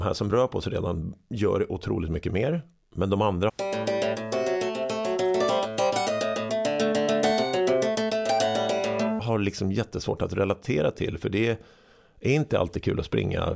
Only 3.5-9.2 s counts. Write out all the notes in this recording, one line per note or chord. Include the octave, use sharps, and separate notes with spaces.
G3
A2
G3
A2
A2
C3 F#4
F#3
A3
C3
A3
F#3
F#3
A3
D5
G3 C5
A2
G3 C5
G3 F#5
A2 D#5
A2
A2
A3
D3
A3
D3
A3
A3 F#5
C3
F#3
C3
A3
A3
A3
A2 G5
A2 F#5
G3
G3
A2
A3